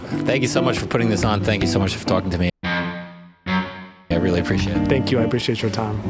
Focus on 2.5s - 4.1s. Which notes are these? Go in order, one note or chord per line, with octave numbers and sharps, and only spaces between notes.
F2
F#2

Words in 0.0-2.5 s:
Thank you so much for putting this on. Thank you so much for talking to me.